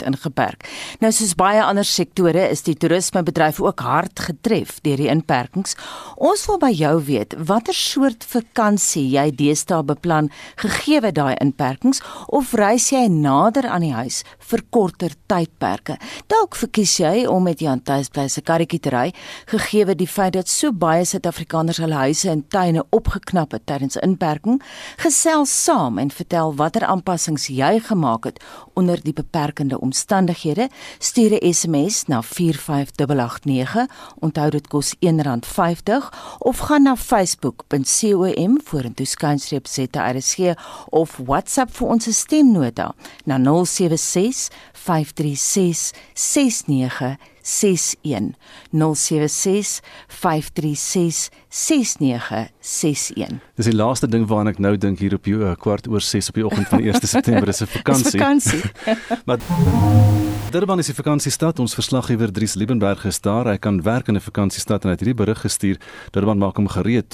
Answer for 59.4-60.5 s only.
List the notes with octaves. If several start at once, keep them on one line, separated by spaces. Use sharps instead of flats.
F3
C#3
F#2
A#3
G#2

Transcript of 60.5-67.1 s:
Durban is 'n vakansiestad. Ons verslaggewer Dries Liebenberg is daar. Hy kan werk in 'n vakansiestad en hy het hierdie berig gestuur. Durban maak hom gereed